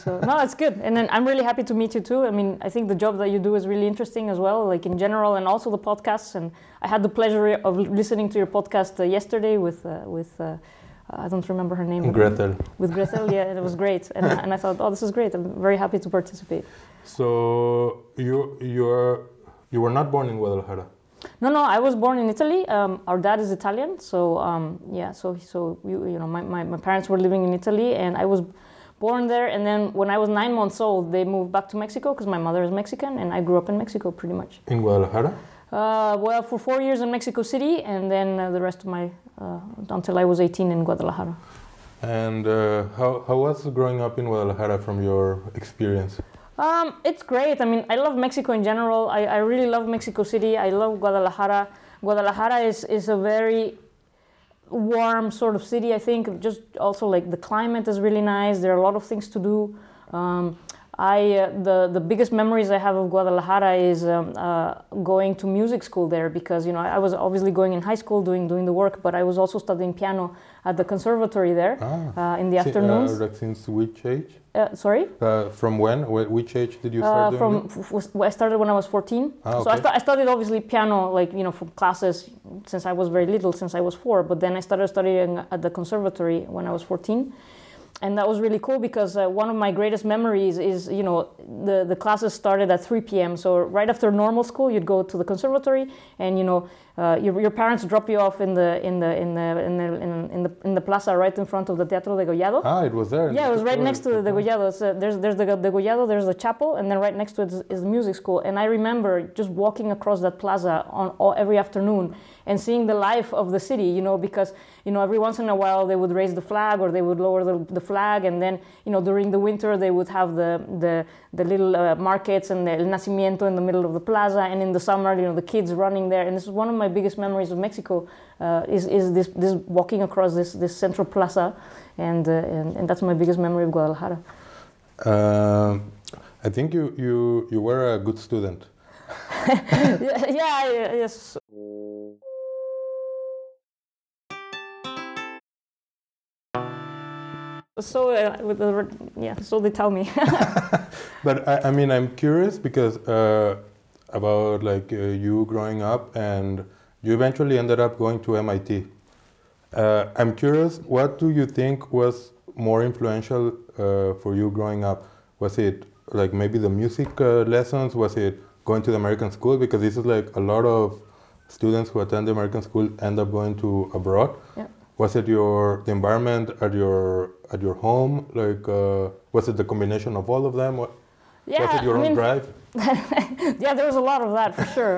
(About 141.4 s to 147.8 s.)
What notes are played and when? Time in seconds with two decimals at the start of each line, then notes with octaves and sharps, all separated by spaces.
141.51 G#2
142.24 C5
144.30 G4
144.53 A5
144.84 C4
144.97 E4
145.16 A4
146.55 B2 D3 E4 A5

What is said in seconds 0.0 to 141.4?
So no, it's good. And then I'm really happy to meet you too. I mean, I think the job that you do is really interesting as well, like in general, and also the podcasts. And I had the pleasure of listening to your podcast uh, yesterday with uh, with. Uh, I don't remember her name. Grethel. With Grethel, yeah, it was great, and, and I thought, oh, this is great. I'm very happy to participate. So you you're you were not born in Guadalajara. No, no, I was born in Italy. Um, our dad is Italian, so um, yeah, so so you, you know, my, my, my parents were living in Italy, and I was born there. And then when I was nine months old, they moved back to Mexico because my mother is Mexican, and I grew up in Mexico pretty much. In Guadalajara. Uh, well, for four years in Mexico City, and then uh, the rest of my uh, until I was 18 in Guadalajara. And uh, how how was growing up in Guadalajara from your experience? Um, it's great. I mean, I love Mexico in general. I, I really love Mexico City. I love Guadalajara. Guadalajara is, is a very warm sort of city, I think. Just also like the climate is really nice. There are a lot of things to do. Um, I uh, the the biggest memories I have of Guadalajara is um, uh, going to music school there because you know I was obviously going in high school doing doing the work, but I was also studying piano at the conservatory there Ah. uh, in the Si- afternoons. Uh, since which age? Uh, sorry. Uh, from when? Which age did you start Uh, doing from it? f- f- I started when I was 14. Ah, So I, okay. sta- I studied obviously piano, like you know, from classes since I was very little, since I was four. But then I started studying at the conservatory when I was 14, and that was really cool because uh, one of my greatest memories is you know the the classes started at 3 p.m. So right after normal school, you'd go to the conservatory, and you know uh, your, your parents drop you off in the in the in the in the in, in the in the plaza right in front of the Teatro Degollado. Ah, it was there. Yeah, it was right next to the Degollado. So there's there's the Degollado, there's the chapel, and then right next to it is, is the music school. And I remember just walking across that plaza on all, every afternoon and seeing the life of the city. You know, because you know every once in a while they would raise the flag or they would lower the, the flag, and then you know during the winter they would have the the, the little uh, markets and the El Nacimiento in the middle of the plaza, and in the summer you know the kids running there, and this is one of my biggest memories of Mexico uh, is is this this walking across this this central plaza, and uh, and, and that's my biggest memory of Guadalajara. Um, I think you, you, you were a good student. yeah, yeah, yes.